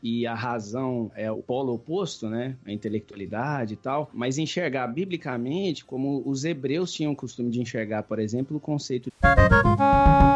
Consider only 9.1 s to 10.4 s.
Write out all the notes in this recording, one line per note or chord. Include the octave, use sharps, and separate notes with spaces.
C#3 C#5 F5
F#2 C5 D#5
G#2 A#4 C#5
G#2 F4
C#4
C#3
D#3
C#3